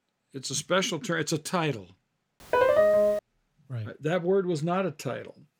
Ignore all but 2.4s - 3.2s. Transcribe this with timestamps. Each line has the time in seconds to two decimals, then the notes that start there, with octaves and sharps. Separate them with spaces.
2.53 B4
2.61 C5
2.68 D5
2.76 G#3 D#5
2.93 G#3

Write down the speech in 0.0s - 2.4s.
It's a special term. It's a title.